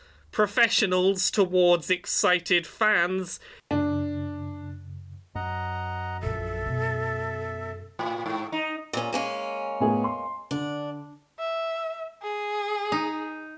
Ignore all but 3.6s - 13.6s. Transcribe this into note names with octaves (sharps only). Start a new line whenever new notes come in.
F#2 C#3 D4
F#2 D#5 F#5 A#5
A#1 A#2 A4 E5
B2
A2
G#2
D#4
A#2 C#4
G#3 A#3 C#4
A2 B3 G#4
C6
D3 D4
E5
G#4
D#4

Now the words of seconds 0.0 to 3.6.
professionals towards excited fans